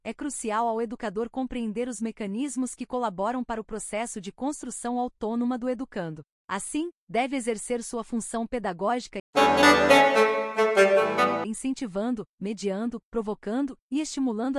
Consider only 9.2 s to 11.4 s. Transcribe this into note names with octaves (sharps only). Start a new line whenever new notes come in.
E2 D3 G3 A3 C#4
C#4
B3 D4
A3 C#4
A3
A3
G3
A2 E3 G3 A3
G3 B3